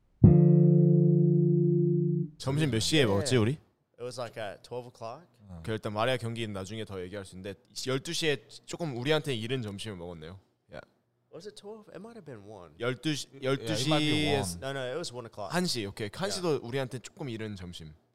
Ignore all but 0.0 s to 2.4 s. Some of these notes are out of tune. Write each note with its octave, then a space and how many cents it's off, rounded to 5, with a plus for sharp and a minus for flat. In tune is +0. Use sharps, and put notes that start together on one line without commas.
D3 +10 F3 +0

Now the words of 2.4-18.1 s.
점심 몇 시에 먹었지 우리? it was like at 12 o'clock 그 일단 마리아 경기는 나중에 더 얘기할 수 있는데 12시에 조금 우리한테 이른 점심을 먹었네요. 야. was it 12? it might have been 1 12시 it might be 12시에 one. no no it was 1 o'clock 1시. 오케이. 1시도 우리한테 조금 이른 점심.